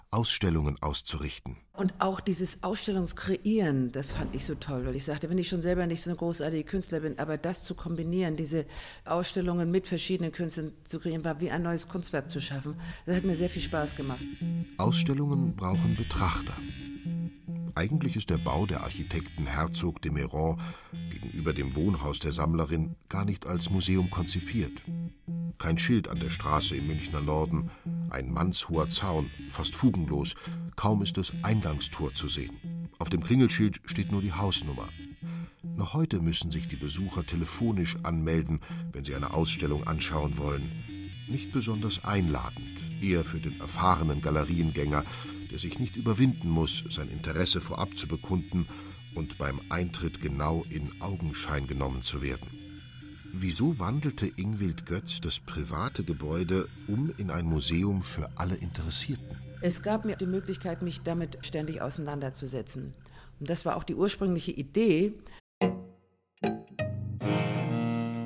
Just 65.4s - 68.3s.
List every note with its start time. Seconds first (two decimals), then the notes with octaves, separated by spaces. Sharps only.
65.62 F#2 A#2
66.44 A1 G5
66.79 G2 B2 D4 D#5
67.22 G#2 B2 D#3 F3
67.66 A#2